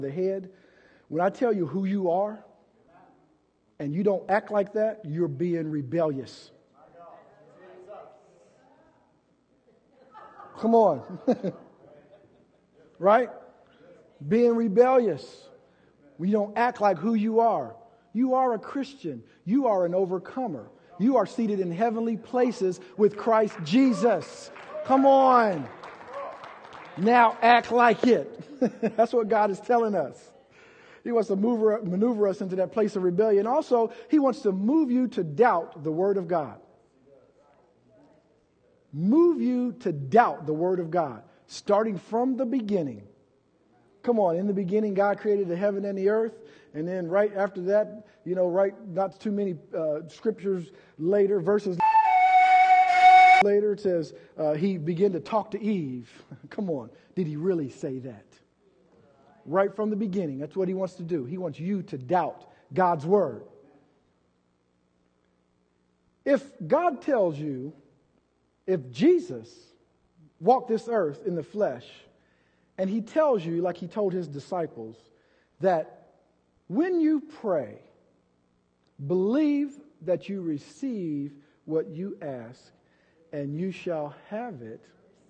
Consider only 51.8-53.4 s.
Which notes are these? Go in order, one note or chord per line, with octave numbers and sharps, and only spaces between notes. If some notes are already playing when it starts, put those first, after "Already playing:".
Already playing: A5
F#5
F#5